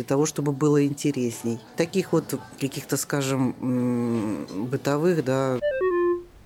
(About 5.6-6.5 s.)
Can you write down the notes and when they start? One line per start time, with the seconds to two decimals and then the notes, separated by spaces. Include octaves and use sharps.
5.61 D5
5.71 C5
5.81 F#4
5.91 F4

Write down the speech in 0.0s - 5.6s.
того, чтобы было интересней. Таких вот каких-то, скажем, бытовых, да,